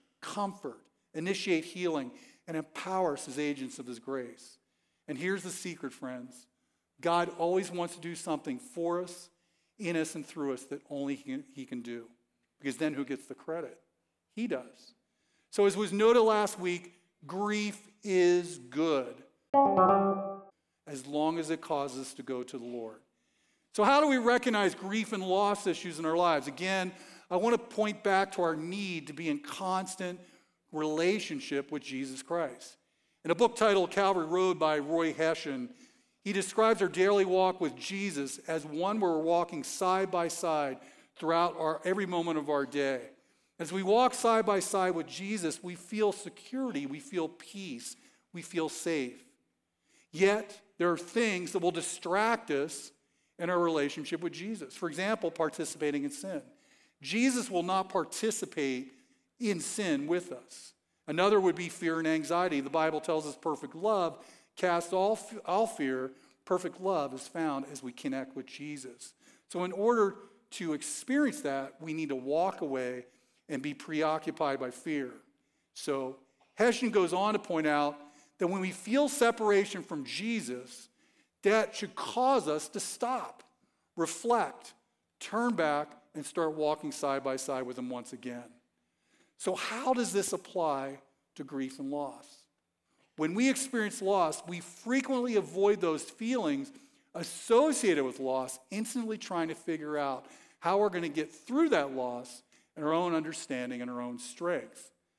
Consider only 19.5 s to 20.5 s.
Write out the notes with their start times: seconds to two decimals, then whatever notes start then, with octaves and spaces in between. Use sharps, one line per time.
19.54 C#4
19.65 G3
19.77 F#3
19.89 G3